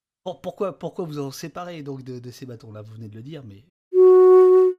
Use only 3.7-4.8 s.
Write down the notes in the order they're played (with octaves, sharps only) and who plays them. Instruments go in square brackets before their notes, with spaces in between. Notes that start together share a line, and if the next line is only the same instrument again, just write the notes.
[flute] F#4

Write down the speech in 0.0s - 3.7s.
pourquoi, pourquoi vous en séparez donc de, ces bâtons-là Vous venez de le dire, mais